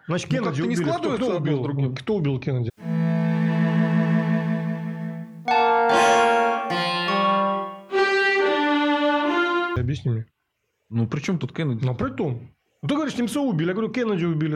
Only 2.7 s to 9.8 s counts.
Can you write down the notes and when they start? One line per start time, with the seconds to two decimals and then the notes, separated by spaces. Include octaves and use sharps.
2.82 E3 A3
5.48 A#3 F#5 A5
5.89 A3 C#4 F4 G5
6.70 F3
7.08 G3 C#6
7.95 G4
8.43 D4
9.29 F4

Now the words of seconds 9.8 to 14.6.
Объясни мне. Ну, при чем тут Кеннеди? Ну, при том. Ну, ты говоришь, Немцова убили. Я говорю, Кеннеди убили.